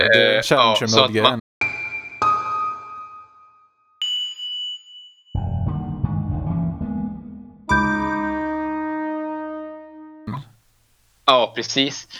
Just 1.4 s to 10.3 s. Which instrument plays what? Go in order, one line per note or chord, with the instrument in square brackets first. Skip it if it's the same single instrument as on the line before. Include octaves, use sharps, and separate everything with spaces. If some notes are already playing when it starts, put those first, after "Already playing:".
[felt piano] D7
D#6
[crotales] F#7
[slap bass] E1 F#2
D3 D#3 G3 A#3
G2 D#3 G#3 D4
D#1 C2 F2 D#3
D2 E3 A#3 C#4
G#3 A#3 B3
[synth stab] C#2 D6 [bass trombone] D#4 [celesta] B5 G6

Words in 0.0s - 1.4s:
Det är Eh, ja, så att Mode-grejen.